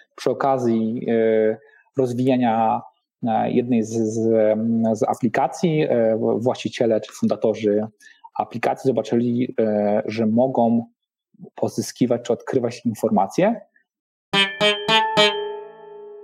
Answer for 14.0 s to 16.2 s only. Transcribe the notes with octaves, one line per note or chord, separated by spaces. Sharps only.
G3
G#3
A3
G#3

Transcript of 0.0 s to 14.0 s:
przy okazji e, rozwijania e, jednej z, z, z aplikacji właściciele czy fundatorzy aplikacji zobaczyli, że mogą pozyskiwać czy odkrywać informacje